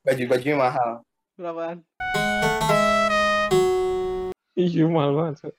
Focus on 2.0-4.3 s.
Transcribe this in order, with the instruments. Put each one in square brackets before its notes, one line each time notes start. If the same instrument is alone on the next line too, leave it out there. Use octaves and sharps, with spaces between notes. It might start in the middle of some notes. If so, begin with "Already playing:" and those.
Already playing: [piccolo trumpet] F#5
[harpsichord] G#3
A3
A3
[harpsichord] G#3 [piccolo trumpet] E5
[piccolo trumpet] D#5
[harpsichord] F#3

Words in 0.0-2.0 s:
Baju-bajunya mahal. Berapaan?